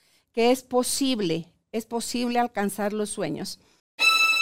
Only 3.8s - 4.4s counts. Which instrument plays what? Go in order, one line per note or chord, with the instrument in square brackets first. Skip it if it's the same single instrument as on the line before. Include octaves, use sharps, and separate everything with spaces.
[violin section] E6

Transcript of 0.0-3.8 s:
que es posible, es posible alcanzar los sueños.